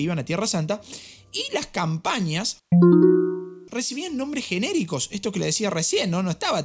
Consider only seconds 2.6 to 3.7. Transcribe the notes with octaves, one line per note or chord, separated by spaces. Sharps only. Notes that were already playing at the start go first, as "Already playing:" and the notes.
F3
F4
D#4
F#4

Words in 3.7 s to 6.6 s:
recibían nombres genéricos. Esto que le decía recién, ¿no? No estaba